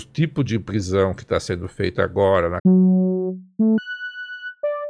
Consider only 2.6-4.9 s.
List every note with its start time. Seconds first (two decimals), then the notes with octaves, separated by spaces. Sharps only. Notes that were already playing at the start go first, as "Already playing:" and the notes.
2.65 F#3
3.59 A3
3.78 F#6
4.63 D5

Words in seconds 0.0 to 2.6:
o tipo de prisão que está sendo feita agora na